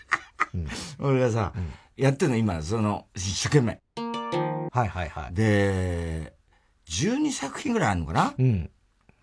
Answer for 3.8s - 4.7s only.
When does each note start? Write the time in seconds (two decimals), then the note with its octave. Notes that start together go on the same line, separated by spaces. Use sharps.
3.97 A#3
4.14 D5
4.32 D#3 F3